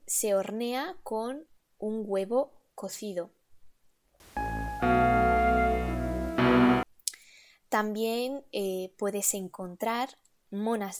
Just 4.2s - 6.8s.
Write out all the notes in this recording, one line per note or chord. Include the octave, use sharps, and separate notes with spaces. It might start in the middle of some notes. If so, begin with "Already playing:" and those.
A1 G#5
B1 B2 A3 F5
E4
C2 B2 B3